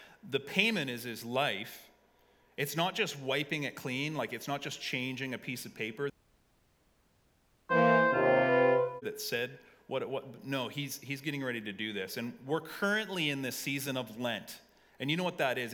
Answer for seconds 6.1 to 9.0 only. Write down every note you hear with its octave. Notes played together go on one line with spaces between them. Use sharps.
E3 A#3 C5
D#2 C3 F4
B4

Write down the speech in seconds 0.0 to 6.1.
The payment is his life, It's not just wiping it clean, like it's not just changing a piece of paper